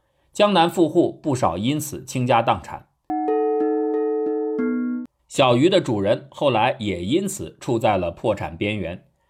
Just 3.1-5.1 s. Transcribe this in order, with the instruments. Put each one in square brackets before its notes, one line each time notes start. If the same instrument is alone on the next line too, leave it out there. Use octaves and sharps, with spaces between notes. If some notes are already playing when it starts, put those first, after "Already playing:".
Already playing: [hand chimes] D#4 F#5
A4
D#4
A4
D#4
B3